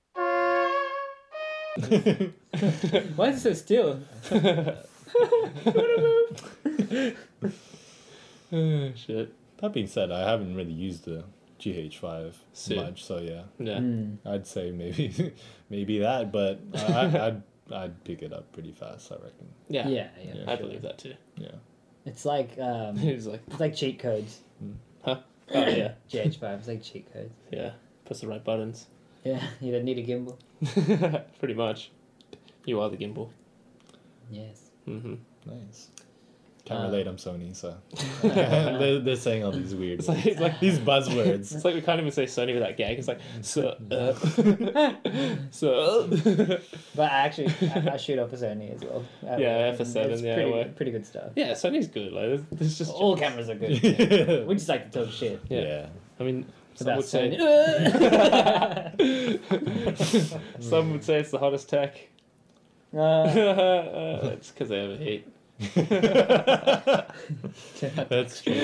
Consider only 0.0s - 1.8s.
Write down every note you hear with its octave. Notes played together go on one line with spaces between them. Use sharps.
F4 C#5
D#5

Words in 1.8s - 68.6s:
Just, why is it so still? oh, shit. that being said, I haven't really used the GH5 Sick. much, so yeah, Yeah. Mm. I'd say maybe maybe that, but I, I'd I'd pick it up pretty fast. I reckon. Yeah. Yeah, yeah. Yeah. I believe that too. Yeah. It's like um, He's like, it's like cheat codes. huh? Oh yeah, GH5 it's like cheat codes. yeah. Press the right buttons. Yeah, you don't need a gimbal. Pretty much. You are the gimbal. Yes. Mm-hmm. Nice. Can't Uh, relate. I'm Sony, so they're, they're saying all these weird, It's like, it's like these buzzwords. It's like we can't even say Sony without gag. It's like so, uh, so. But I actually I, I shoot off a Sony as well. Uh, Yeah, and FS7, yeah, pretty, work. pretty good stuff. yeah, Sony's good. Like, there's, there's just All cameras are good. yeah. we just like to talk shit. Yeah. yeah. I mean, Some would say some would say it's the hottest tech. Uh, it's because they have a heat. That's true.